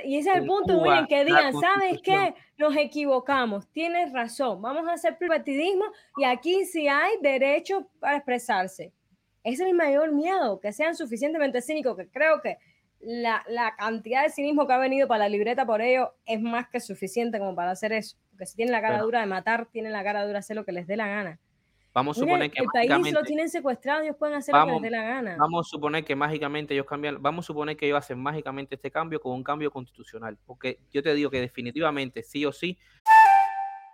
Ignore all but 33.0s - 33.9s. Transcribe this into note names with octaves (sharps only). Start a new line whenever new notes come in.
A5
G5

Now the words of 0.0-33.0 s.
Y ese es el punto, William, que digan, ¿sabes qué? Nos equivocamos. Tienes razón. Vamos a hacer privatidismo y aquí sí hay derecho para expresarse. Ese es mi mayor miedo, que sean suficientemente cínicos, que creo que la, la, cantidad de cinismo que ha venido para la libreta por ello es más que suficiente como para hacer eso. Porque si tienen la cara dura de matar, tienen la cara dura de hacer lo que les dé la gana. Vamos a suponer que el país lo tienen secuestrado, ellos pueden hacer lo que les dé la gana. Vamos a suponer que mágicamente ellos cambian, vamos a suponer que ellos hacen mágicamente este cambio con un cambio constitucional, porque yo te digo que definitivamente sí o sí